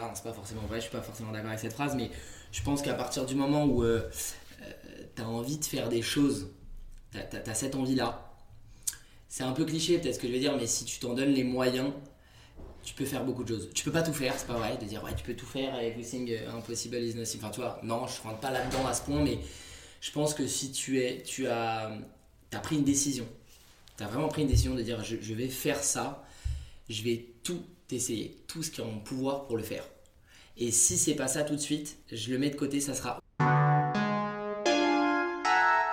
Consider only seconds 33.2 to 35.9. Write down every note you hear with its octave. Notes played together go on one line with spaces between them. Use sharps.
D3 B3 D4 F#4
G#3
D4 F4 F5 G#5 C6
A4 E5 F#5 G#5 A#5 E6